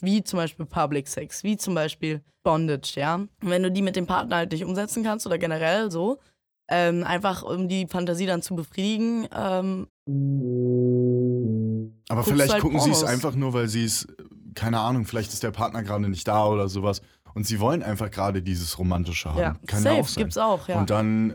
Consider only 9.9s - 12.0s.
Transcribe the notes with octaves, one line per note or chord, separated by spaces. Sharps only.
C#3
B2
A2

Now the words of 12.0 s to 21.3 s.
aber vielleicht halt gucken sie es einfach nur, weil sie es, keine Ahnung, vielleicht ist der Partner gerade nicht da oder sowas. Und sie wollen einfach gerade dieses Romantische haben. Ja, Kann safe, ja auch sein. gibt's auch, ja. Und dann,